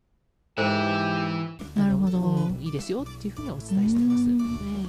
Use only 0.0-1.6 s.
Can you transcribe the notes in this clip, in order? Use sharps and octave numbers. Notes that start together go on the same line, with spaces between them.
G#2 E3 E4 G4 C5